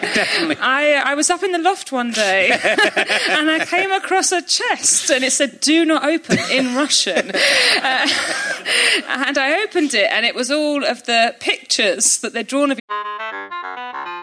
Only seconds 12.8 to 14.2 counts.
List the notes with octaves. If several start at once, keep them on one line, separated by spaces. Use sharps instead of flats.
G#3
G#3
A3
G2
F4
F#2
B3
C#2
F3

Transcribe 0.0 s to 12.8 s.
Definitely. I, I was up in the loft one day and I came across a chest and it said "Do not open" in Russian. Uh, and I opened it and it was all of the pictures that they'd drawn of